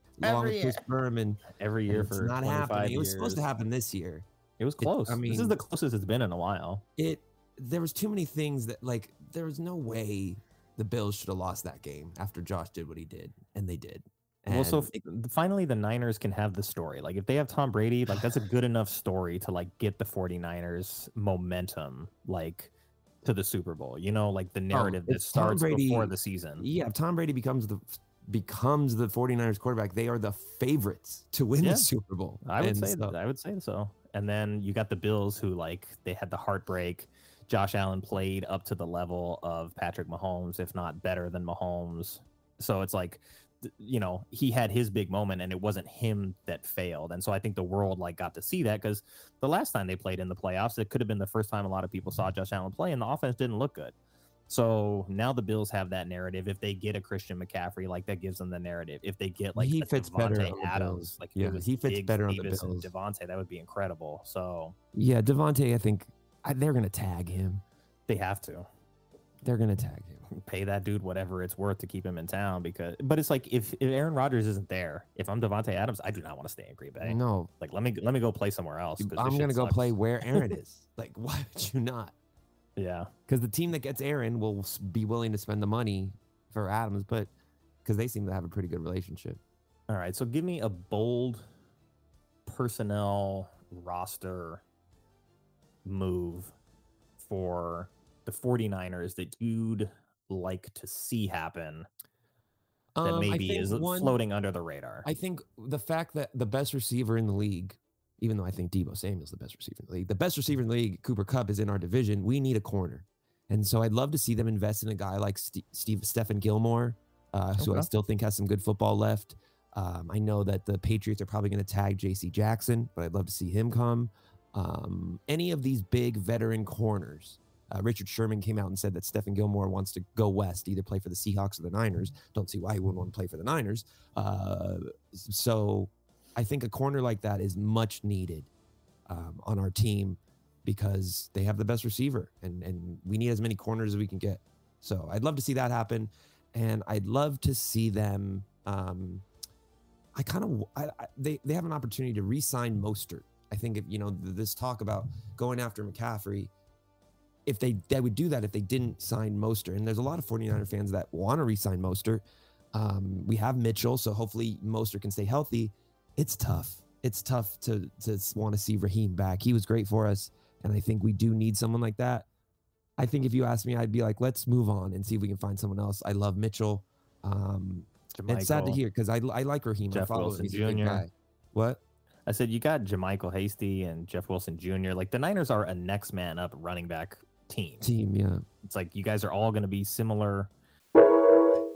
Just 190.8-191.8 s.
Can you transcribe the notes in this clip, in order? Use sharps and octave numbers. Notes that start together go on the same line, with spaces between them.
E4 G#4 A#4 B4 C#5 E5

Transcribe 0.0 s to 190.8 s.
along Every with Chris Berman. Every year It's for not 25 happening. It was supposed to happen this year. It was close. I mean, this is the closest it's been in a while. it there was too many things that like there was no way the Bills should have lost that game after Josh did what he did, and they did. well, so And f- finally the Niners can have the story. Like if they have Tom Brady, like that's a good enough story to like get the 49ers momentum like to the Super Bowl. You know, like the oh, narrative that Oh, Tom starts Brady- before the season. yeah, if Tom Brady becomes the becomes the 49ers quarterback, they are the favorites to win Yeah. the Super Bowl. I would And say so- that. I would say so. And then you got the Bills who like they had the heartbreak. Josh Allen played up to the level of Patrick Mahomes, if not better than Mahomes. So it's like you know, he had his big moment and it wasn't him that failed. And so I think the world like got to see that cuz the last time they played in the playoffs, it could have been the first time a lot of people saw Josh Allen play and the offense didn't look good. So now the Bills have that narrative. If they get a Christian McCaffrey, like that gives them the narrative. If they get like He fits better Davante on the Adams, like Yeah, he fits Diggs, better on the Davis, and Bills. Davante, that would be incredible. So yeah, Davante, I think I, they're gonna tag him. they have to. They're gonna tag him. Pay that dude whatever it's worth to keep him in town because. But it's like if, if Aaron Rodgers isn't there, if I'm Davante Adams, I do not want to stay in Green Bay. No, Like let me let me go play somewhere else. I'm gonna go sucks. play where Aaron is. Like, why would you not? Yeah. Because the team that gets Aaron will be willing to spend the money for Adams, but because they seem to have a pretty good relationship. All right. So give me a bold personnel roster move for the 49ers that you'd like to see happen that Um, maybe is one- floating under the radar. I think the fact that the best receiver in the league, even though I think Deebo Samuel's the best receiver in the league, the best receiver in the league, Cooper Kupp, is in our division. We need a corner, and so I'd love to see them invest in a guy like Steve, Steve Stephen Gilmore, uh, who I still think has some good football left. Um, I know that the Patriots are probably going to tag J.C. Jackson, but I'd love to see him come. Um, any of these big veteran corners. Uh, Richard Sherman came out and said that Stephen Gilmore wants to go west, either play for the Seahawks or the Niners. Don't see why he wouldn't want to play for the Niners. Uh, so I think a corner like that is much needed um, on our team because they have the best receiver and, and we need as many corners as we can get. So I'd love to see that happen. And I'd love to see them. Um, I kind of, I, I, they, they have an opportunity to re sign Mostert. I think if, you know, th- this talk about going after McCaffrey, if they, they would do that if they didn't sign Mostert. And there's a lot of 49er fans that want to re sign Mostert. Um, we have Mitchell, so hopefully Mostert can stay healthy. It's tough. It's tough to to want to see Raheem back. He was great for us, and I think we do need someone like that. I think if you ask me, I'd be like, let's move on and see if we can find someone else. I love Mitchell. Um, it's sad to hear because I, I like Raheem. I Jeff follow Wilson him. He's a Jr.. guy. What? I said you got JaMycal Hasty and Jeff Wilson Jr. Like the Niners are a next man up running back team. Team, yeah. It's like you guys are all going to be similar,